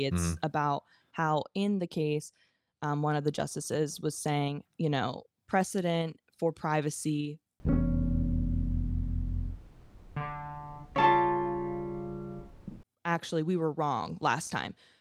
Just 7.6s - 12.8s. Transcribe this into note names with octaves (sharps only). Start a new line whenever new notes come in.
F1 E2 G#2 C#4
D3
C#3 G3 F4 C#5 A5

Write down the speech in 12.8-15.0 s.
Actually, we were wrong last time.